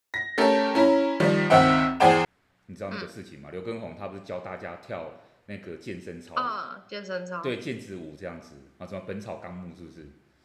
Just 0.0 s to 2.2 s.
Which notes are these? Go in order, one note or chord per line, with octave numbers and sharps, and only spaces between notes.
A#6
A3 C#4 G4 A4 A#4
C#4 E4 A#5
D#3 F3 G3
C#2 D#3 C4 E5 F#5 G5
E2 G#4 C5 D5 G5 E7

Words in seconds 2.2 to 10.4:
你知道那个事情吗？刘畊宏他不是教大家跳。那个健身操啊，健身操，对，毽子舞这样子啊，什么《本草纲目》是不是？